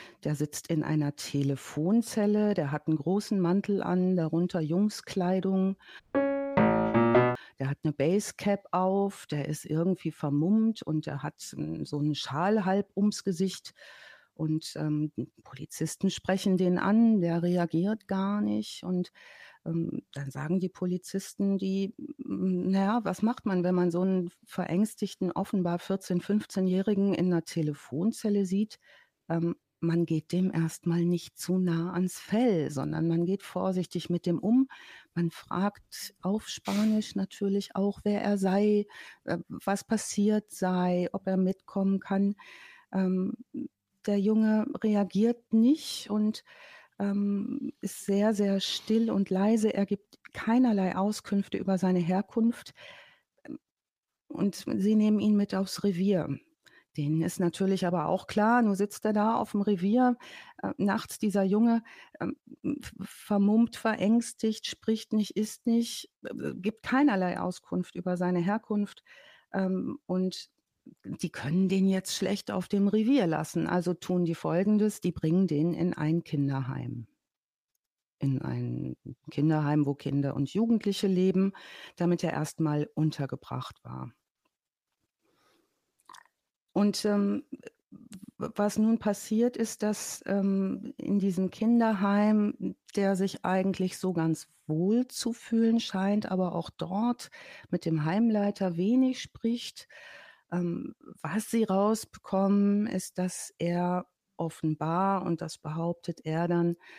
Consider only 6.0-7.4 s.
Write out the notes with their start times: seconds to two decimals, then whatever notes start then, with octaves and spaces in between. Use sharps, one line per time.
6.15 C#4
6.57 A1
6.94 A#2
7.14 B2